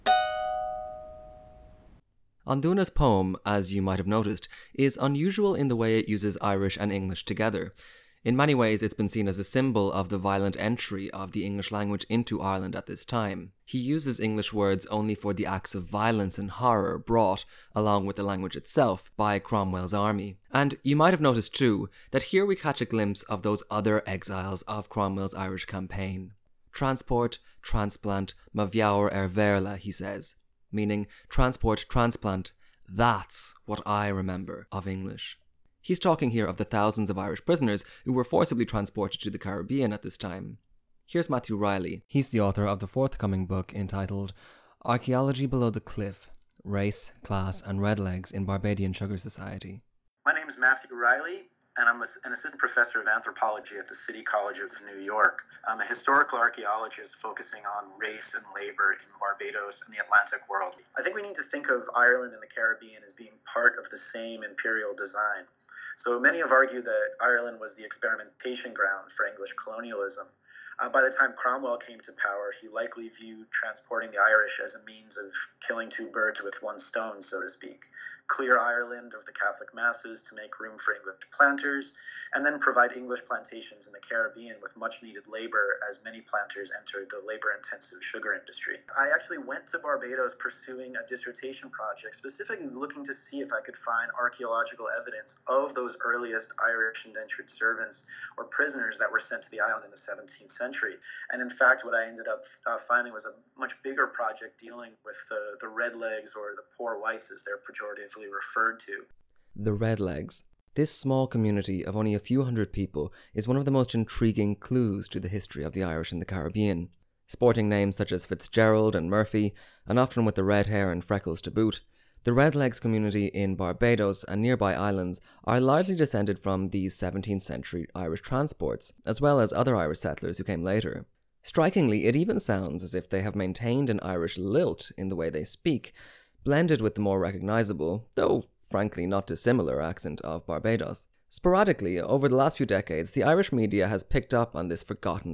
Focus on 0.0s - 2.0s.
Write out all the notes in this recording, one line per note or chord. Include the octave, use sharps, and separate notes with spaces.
D#5 F#5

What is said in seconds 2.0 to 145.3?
an Dúna's poem, as you might have noticed, is unusual in the way it uses Irish and English together. In many ways, it's been seen as a symbol of the violent entry of the English language into Ireland at this time. He uses English words only for the acts of violence and horror brought, along with the language itself, by Cromwell's army. And you might have noticed too that here we catch a glimpse of those other exiles of Cromwell's Irish campaign. Transport, transplant, maviaur er verla, he says, meaning transport, transplant. That's what I remember of English. He's talking here of the thousands of Irish prisoners who were forcibly transported to the Caribbean at this time. Here's Matthew Reilly. He's the author of the forthcoming book entitled Archaeology Below the Cliff Race, Class, and Redlegs in Barbadian Sugar Society. My name is Matthew Reilly, and I'm an assistant professor of anthropology at the City College of New York. I'm a historical archaeologist focusing on race and labor in Barbados and the Atlantic world. I think we need to think of Ireland and the Caribbean as being part of the same imperial design. So many have argued that Ireland was the experimentation ground for English colonialism. Uh, by the time Cromwell came to power, he likely viewed transporting the Irish as a means of killing two birds with one stone, so to speak clear Ireland of the Catholic masses to make room for English planters, and then provide English plantations in the Caribbean with much needed labor as many planters entered the labor intensive sugar industry. I actually went to Barbados pursuing a dissertation project, specifically looking to see if I could find archaeological evidence of those earliest Irish indentured servants or prisoners that were sent to the island in the 17th century. And in fact, what I ended up uh, finding was a much bigger project dealing with the, the red legs or the poor whites, as they're pejorative referred to. The Redlegs. This small community of only a few hundred people is one of the most intriguing clues to the history of the Irish in the Caribbean. Sporting names such as Fitzgerald and Murphy, and often with the red hair and freckles to boot, the Redlegs community in Barbados and nearby islands are largely descended from these 17th century Irish transports, as well as other Irish settlers who came later. Strikingly, it even sounds as if they have maintained an Irish lilt in the way they speak, blended with the more recognizable, though frankly not dissimilar, accent of Barbados. Sporadically, over the last few decades, the Irish media has picked up on this forgotten